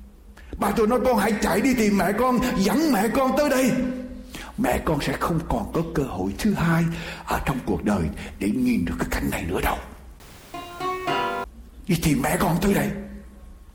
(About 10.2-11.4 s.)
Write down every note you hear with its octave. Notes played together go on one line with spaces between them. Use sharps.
F4
F#4
A#2 G3 B3 F4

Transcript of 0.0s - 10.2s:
Ba tôi nói, con hãy chạy đi tìm mẹ con, dẫn mẹ con tới đây. Mẹ con sẽ không còn có cơ hội thứ hai ở trong cuộc đời để nhìn được cái cảnh này nữa đâu.